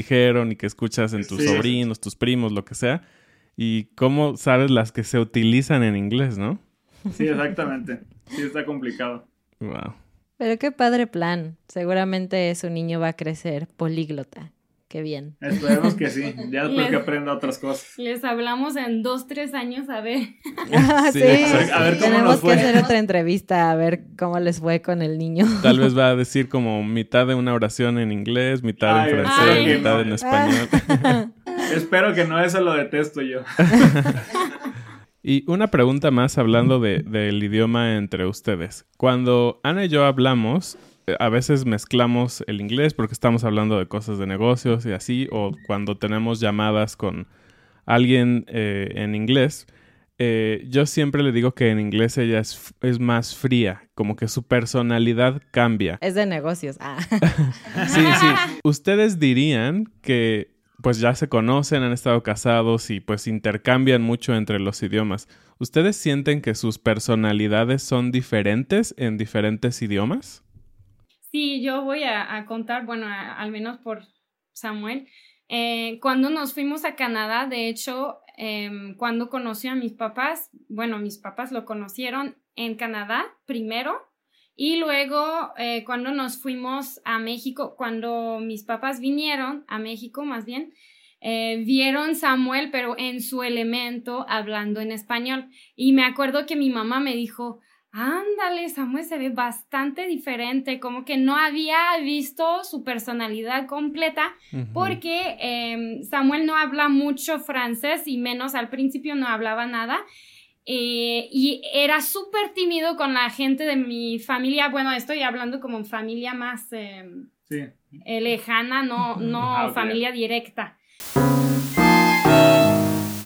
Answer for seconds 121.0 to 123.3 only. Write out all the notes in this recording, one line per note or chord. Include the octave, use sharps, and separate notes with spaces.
C#3 B3 C4
F3 A#3 D#4 G#5 A5 C6
B2 D#3 C#4 E5 A5
G#2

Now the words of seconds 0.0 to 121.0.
dijeron y que escuchas en tus sobrinos, tus primos, lo que sea. Y cómo sabes las que se utilizan en inglés, ¿no? Sí, exactamente. Sí, está complicado. Wow. Pero qué padre plan. Seguramente su niño va a crecer políglota. Qué bien. Esperemos que sí, ya después que aprenda otras cosas. Les hablamos en dos, tres años a ver. Ah, sí, a ver cómo Tenemos que hacer otra entrevista a ver cómo les fue con el niño. Tal vez va a decir como mitad de una oración en inglés, mitad en francés, mitad en español. Espero que no, eso lo detesto yo. Y una pregunta más hablando de, del idioma entre ustedes. Cuando Ana y yo hablamos, eh, a veces mezclamos el inglés porque estamos hablando de cosas de negocios y así, o cuando tenemos llamadas con alguien eh, en inglés, eh, yo siempre le digo que en inglés ella es, es, más fría, como que su personalidad cambia. Es de negocios. Ah. sí, sí. Ustedes dirían que pues ya se conocen, han estado casados y pues intercambian mucho entre los idiomas. ¿Ustedes sienten que sus personalidades son diferentes en diferentes idiomas? Sí, yo voy a, contar, bueno, al menos por Samuel. Eh, cuando nos fuimos a Canadá, de hecho, em, cuando conoció a mis papás, bueno, mis papás lo conocieron en Canadá primero y luego eh, cuando nos fuimos a México, cuando mis papás vinieron a México más bien, eh, vieron Samuel, pero en su elemento, hablando en español. Y me acuerdo que mi mamá me dijo, ándale, Samuel se ve bastante diferente, como que no había visto su personalidad completa, porque em, Samuel no habla mucho francés y menos al principio no hablaba nada. Eh, y era súper tímido con la gente de mi familia. Bueno, estoy hablando como familia más em, eh, lejana, no, no ah, familia directa.